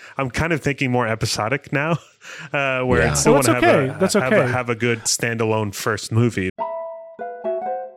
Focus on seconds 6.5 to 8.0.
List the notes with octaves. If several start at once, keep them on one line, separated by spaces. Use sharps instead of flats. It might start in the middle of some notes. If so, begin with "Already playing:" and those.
E5 A#5 B5
B4 F5
F#4 E5 G#5
C5 F#5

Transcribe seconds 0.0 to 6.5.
I'm kind of thinking more episodic now, uh, where Yeah. I still Well, want to that's have, okay. a, That's have, a, okay. have a good standalone first movie.